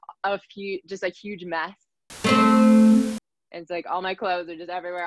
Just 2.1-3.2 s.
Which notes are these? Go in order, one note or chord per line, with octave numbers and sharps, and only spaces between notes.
A3 C4 C5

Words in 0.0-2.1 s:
a few just like huge mess